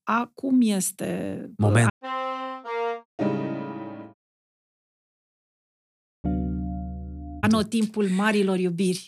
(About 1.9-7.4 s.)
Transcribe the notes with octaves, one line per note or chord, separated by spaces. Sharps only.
C4
A#3
A2 C#3 G3 G#3 C#4 D#4
D2 C3 F#3 B3 D4 F5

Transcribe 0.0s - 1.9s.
Acum este uh, Momentul.